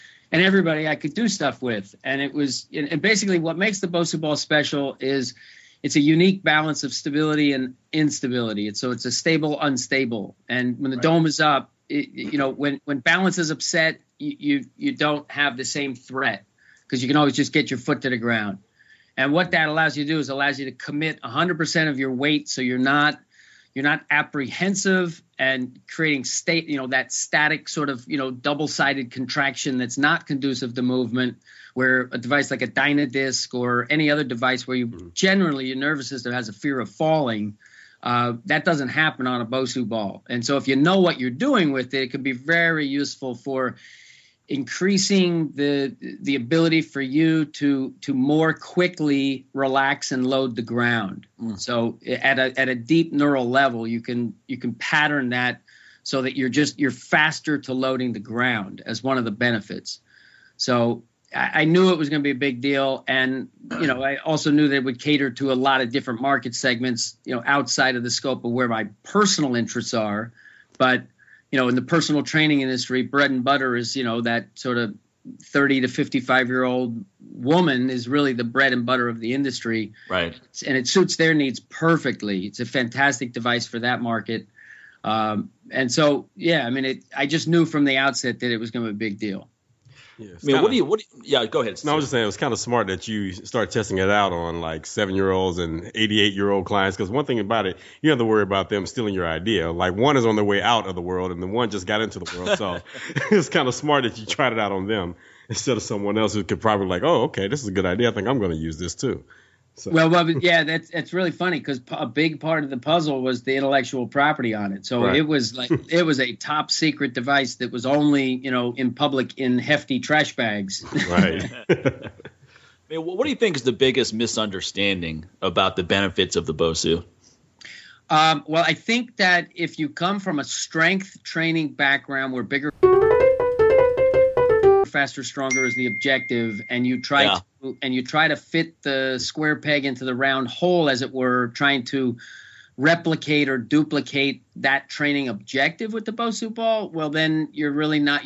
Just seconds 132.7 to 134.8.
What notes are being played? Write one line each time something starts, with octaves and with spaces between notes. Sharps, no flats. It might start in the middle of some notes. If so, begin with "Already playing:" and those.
F#4
G4
A4
B4
C5
B4
A4
C5
B4
C5
C5
B4
A4
G4